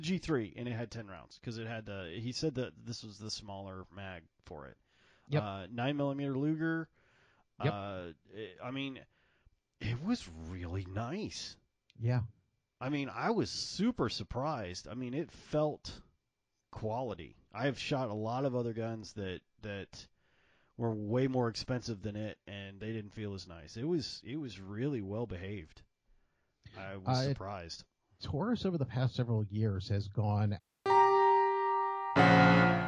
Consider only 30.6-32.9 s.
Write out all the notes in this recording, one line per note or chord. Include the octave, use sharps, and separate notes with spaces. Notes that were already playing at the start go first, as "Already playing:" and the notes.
G4 A#5
A#1 C#3 F3 F#5